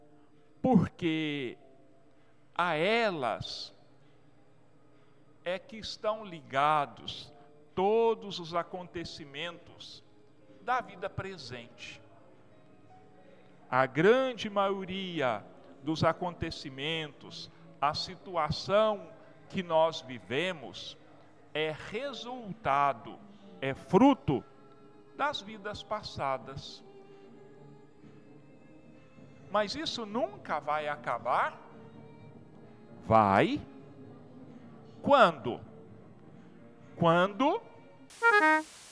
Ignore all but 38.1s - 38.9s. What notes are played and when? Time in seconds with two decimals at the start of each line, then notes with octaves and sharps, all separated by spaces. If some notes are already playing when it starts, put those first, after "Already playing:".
38.23 A#4
38.32 G#4
38.41 D#4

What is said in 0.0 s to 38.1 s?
Porque a elas é que estão ligados todos os acontecimentos da vida presente. A grande maioria dos acontecimentos, a situação que nós vivemos é resultado, é fruto das vidas passadas. Mas isso nunca vai acabar? Vai quando? Quando